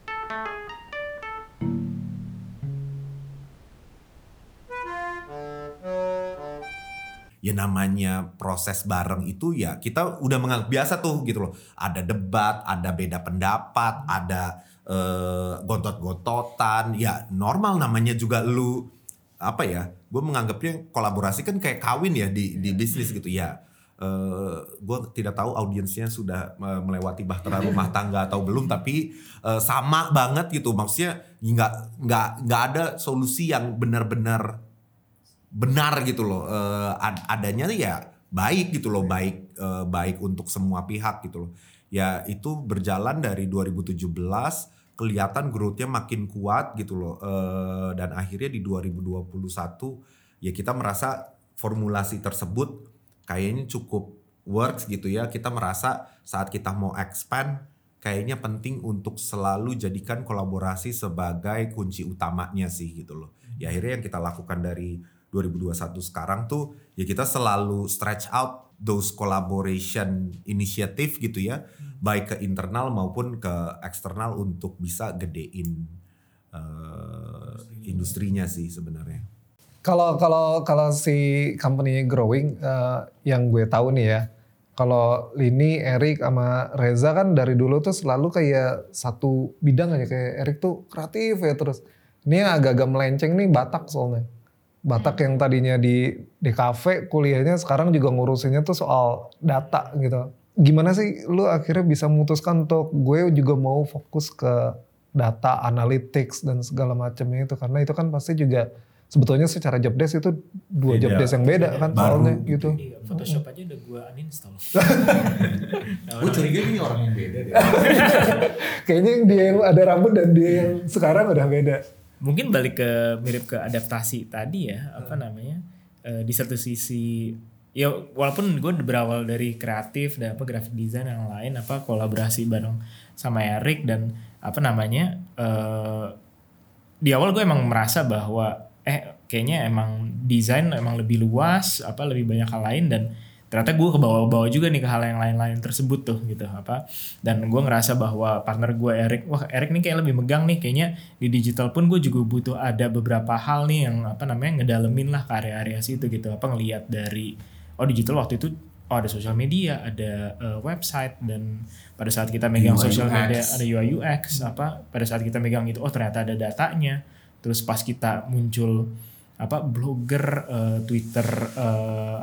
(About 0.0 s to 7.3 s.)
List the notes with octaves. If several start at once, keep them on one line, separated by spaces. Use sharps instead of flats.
A4
A3
G#4
A#5
D5
A4
A2 D3 F#3 A3 A#3 E4
C#3
B4
F4
D3
F#3
D3
G5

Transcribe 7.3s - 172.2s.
ya namanya proses bareng itu ya kita udah menganggap biasa tuh gitu loh. Ada debat, ada beda pendapat, ada eh, gontot-gontotan. Ya normal namanya juga lu apa ya? Gue menganggapnya kolaborasi kan kayak kawin ya di di bisnis gitu ya. gue tidak tahu audiensnya sudah eh, melewati bahtera rumah tangga atau belum tapi eh, sama banget gitu maksudnya nggak nggak nggak ada solusi yang benar-benar benar gitu loh Eh, ad- adanya ya baik gitu loh baik eh, baik untuk semua pihak gitu loh ya itu berjalan dari 2017 kelihatan growth-nya makin kuat gitu loh Eh, dan akhirnya di 2021 ya kita merasa formulasi tersebut kayaknya cukup works gitu ya kita merasa saat kita mau expand kayaknya penting untuk selalu jadikan kolaborasi sebagai kunci utamanya sih gitu loh. Ya akhirnya yang kita lakukan dari 2021 sekarang tuh ya kita selalu stretch out those collaboration initiative gitu ya, baik ke internal maupun ke eksternal untuk bisa gedein eh, industrinya sih sebenarnya. Kalau kalau kalau si company growing eh, yang gue tahu nih ya, kalau Lini, Erik sama Reza kan dari dulu tuh selalu kayak satu bidang aja kayak Erik tuh kreatif ya terus. Ini yang agak-agak melenceng nih Batak soalnya. Batak yang tadinya di di kafe kuliahnya sekarang juga ngurusinnya tuh soal data gitu. Gimana sih lu akhirnya bisa memutuskan untuk gue juga mau fokus ke data analytics dan segala macamnya itu karena itu kan pasti juga sebetulnya secara job desk itu dua Beda. job desk yang beda kan Baru. soalnya gitu. Iya, Photoshop aja udah gue uninstall. Gue curiga ini orang yang beda deh. Kayaknya yang dia yang ada rambut dan dia yang sekarang udah beda. Mungkin balik ke mirip ke adaptasi tadi ya, apa namanya? eh, di satu sisi ya walaupun gue berawal dari kreatif dan apa graphic design yang lain apa kolaborasi bareng sama Erik dan apa namanya eh di awal gue emang merasa bahwa eh kayaknya emang desain emang lebih luas apa lebih banyak hal lain dan ternyata gue kebawa-bawa juga nih ke hal yang lain-lain tersebut tuh gitu apa. Dan gue ngerasa bahwa partner gue Erik wah Erik nih kayak lebih megang nih kayaknya di digital pun gue juga butuh ada beberapa hal nih yang apa namanya ngedalemin lah ke area-area situ gitu apa ngelihat dari oh digital waktu itu oh ada sosial media ada eh, website dan pada saat kita megang sosial media ada UI UX apa pada saat kita megang itu oh ternyata ada datanya. Terus pas kita muncul apa blogger eh, Twitter eh,